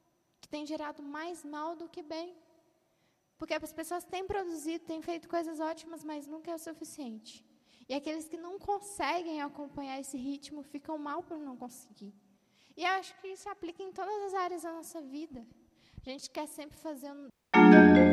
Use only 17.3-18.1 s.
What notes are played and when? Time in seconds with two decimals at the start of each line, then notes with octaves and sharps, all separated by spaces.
17.54 F#3 A3 A#3 D4 F4 G#4
17.72 F2 F#4 D#5 G6 G#6
17.95 F#4 C5